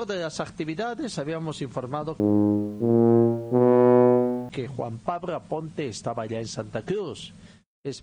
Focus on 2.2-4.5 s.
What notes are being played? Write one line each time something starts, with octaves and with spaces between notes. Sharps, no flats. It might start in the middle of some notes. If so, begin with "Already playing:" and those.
Already playing: G#2
A#2
B2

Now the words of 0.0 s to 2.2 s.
de las actividades habíamos informado